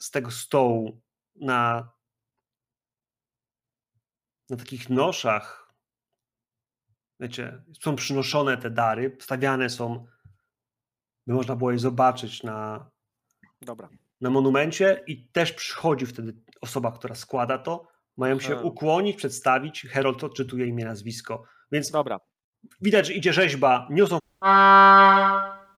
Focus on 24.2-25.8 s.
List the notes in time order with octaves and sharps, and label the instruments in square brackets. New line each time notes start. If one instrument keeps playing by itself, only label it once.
[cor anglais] G3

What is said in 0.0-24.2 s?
z tego stołu na, na takich noszach wiecie, są przynoszone te dary, stawiane są, by można było je zobaczyć na, dobra. na monumencie i też przychodzi wtedy osoba, która składa to, mają się ukłonić, przedstawić, Herold odczytuje imię, nazwisko, więc Dobra, widać, że idzie rzeźba, niosą